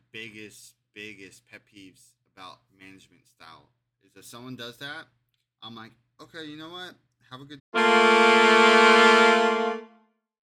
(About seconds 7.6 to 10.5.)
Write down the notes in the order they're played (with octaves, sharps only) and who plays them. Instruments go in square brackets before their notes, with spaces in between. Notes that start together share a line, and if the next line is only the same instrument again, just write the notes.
[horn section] A3 A#3 F4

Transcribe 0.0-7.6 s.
biggest, biggest pet peeves about management style. Is if someone does that, I'm like, okay, you know what? Have a good